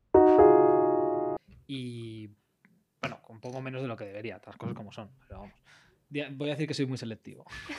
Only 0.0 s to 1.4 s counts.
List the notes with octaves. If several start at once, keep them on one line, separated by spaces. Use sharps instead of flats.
D#4 F#4
F4 G#4